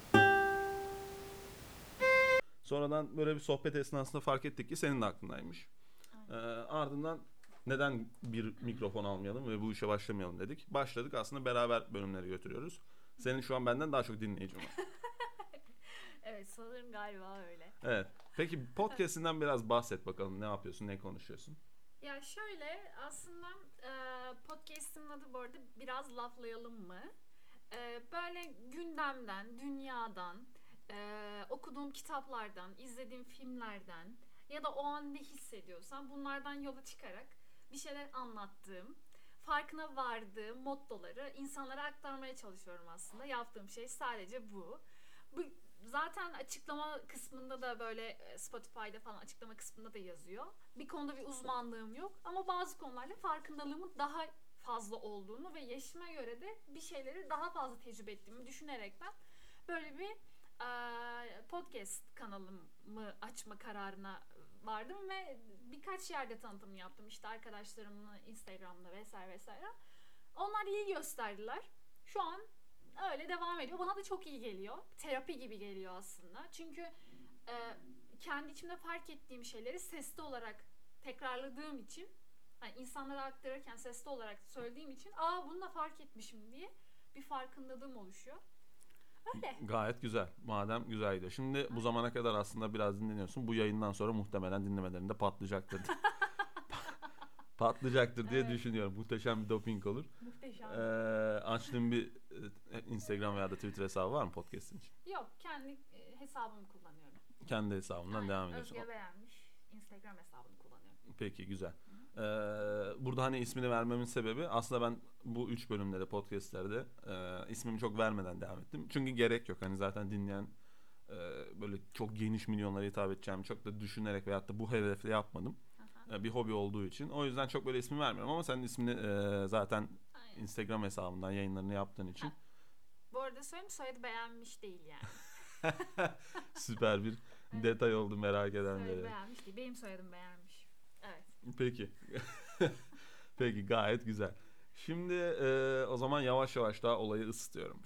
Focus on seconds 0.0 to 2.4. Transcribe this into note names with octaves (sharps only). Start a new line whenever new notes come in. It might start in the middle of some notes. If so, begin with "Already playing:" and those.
G4
C5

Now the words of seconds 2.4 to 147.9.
Sonradan böyle bir sohbet esnasında fark ettik ki senin de aklındaymış. E, ardından neden bir mikrofon almayalım ve bu işe başlamayalım dedik. Başladık aslında beraber bölümleri götürüyoruz. Senin şu an benden daha çok dinleyicin var. Evet, sanırım galiba öyle. Evet. Peki podcast'inden biraz bahset bakalım. Ne yapıyorsun, ne konuşuyorsun? Ya şöyle, aslında e, podcast'ın adı bu arada biraz laflayalım mı? E, böyle gündemden, dünyadan, e, okuduğum kitaplardan, izlediğim filmlerden ya da o an ne hissediyorsam bunlardan yola çıkarak bir şeyler anlattığım, farkına vardığım mottoları insanlara aktarmaya çalışıyorum aslında. Yaptığım şey sadece bu. Bu zaten açıklama kısmında da böyle e, Spotify'da falan açıklama kısmında da yazıyor. Bir konuda bir uzmanlığım yok ama bazı konularda farkındalığımın daha fazla olduğunu ve yaşıma göre de bir şeyleri daha fazla tecrübe ettiğimi düşünerekten böyle bir e, podcast kanalımı açma kararına vardım ve birkaç yerde tanıtım yaptım. İşte arkadaşlarımla Instagram'da vesaire vesaire. Onlar iyi gösterdiler. Şu an öyle devam ediyor. Bana da çok iyi geliyor. Terapi gibi geliyor aslında. Çünkü e, kendi içimde fark ettiğim şeyleri sesli olarak tekrarladığım için hani insanlara aktarırken sesli olarak söylediğim için aa bunu da fark etmişim diye bir farkındalığım oluşuyor. Öyle. Gayet güzel. Madem güzel gidiyor. Şimdi bu zamana kadar aslında biraz dinleniyorsun. Bu yayından sonra muhtemelen dinlemelerinde patlayacaktır. patlayacaktır diye Evet. düşünüyorum. Muhteşem bir doping olur. Muhteşem. Ee, açtığın bir e, Instagram veya da Twitter hesabı var mı podcast'in için? Yok kendi e, hesabımı kullanıyorum. Kendi hesabından Aynen, devam ediyorsun. Özge beğenmiş. Instagram hesabını kullanıyorum. Peki güzel. Ee, burada hani ismini vermemin sebebi aslında ben bu üç bölümde podcastlerde e, ismimi çok vermeden devam ettim. Çünkü gerek yok. Hani zaten dinleyen e, böyle çok geniş milyonlara hitap edeceğimi çok da düşünerek veyahut da bu hedefle yapmadım. E, bir hobi olduğu için. O yüzden çok böyle ismi vermiyorum ama senin ismini e, zaten Aynen. Instagram hesabından yayınlarını yaptığın için Bu arada söyleyeyim soyadı beğenmiş değil yani. süper bir detay oldu merak Soyadı edenlere. beğenmiş değil. Benim soyadım beğenmiş. Evet. Peki. Peki gayet güzel. Şimdi e, o zaman yavaş yavaş daha olayı ısıtıyorum.